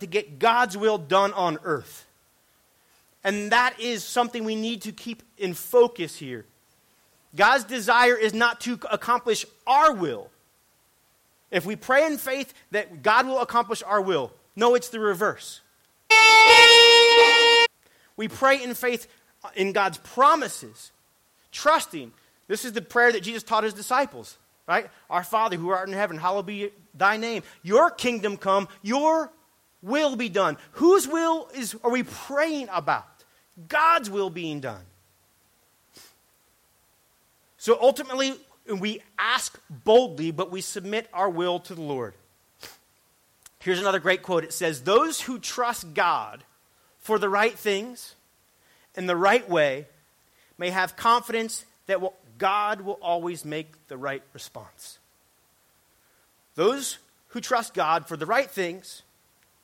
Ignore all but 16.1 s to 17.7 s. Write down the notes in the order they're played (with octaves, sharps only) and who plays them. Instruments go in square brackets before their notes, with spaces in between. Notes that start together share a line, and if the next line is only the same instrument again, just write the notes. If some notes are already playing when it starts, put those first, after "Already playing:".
Already playing: [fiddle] A4
A#4
A#4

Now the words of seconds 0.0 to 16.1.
to get God's will done on earth. And that is something we need to keep in focus here. God's desire is not to accomplish our will. If we pray in faith that God will accomplish our will, no, it's the reverse.